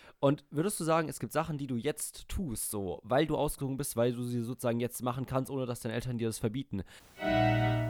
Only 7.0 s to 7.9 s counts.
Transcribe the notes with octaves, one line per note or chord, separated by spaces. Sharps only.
A#1 G3 D#4 E5 F#5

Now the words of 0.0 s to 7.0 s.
Und würdest du sagen, es gibt Sachen, die du jetzt tust, so, weil du ausgezogen bist, weil du sie sozusagen jetzt machen kannst, ohne dass deine Eltern dir das verbieten?